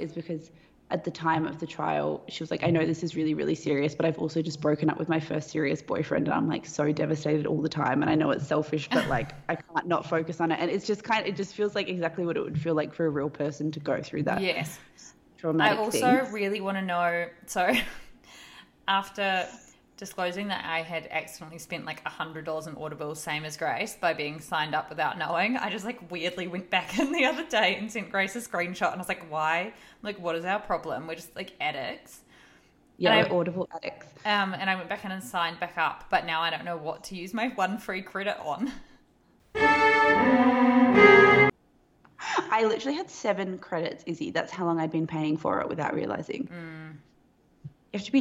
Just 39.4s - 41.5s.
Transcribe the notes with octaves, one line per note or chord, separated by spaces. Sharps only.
D4 A4
B3 C4
C3 G3 A#3 G4 G#4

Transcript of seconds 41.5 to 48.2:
I literally had seven credits, Izzy. That's how long I'd been paying for it without realizing. Mm. You have to be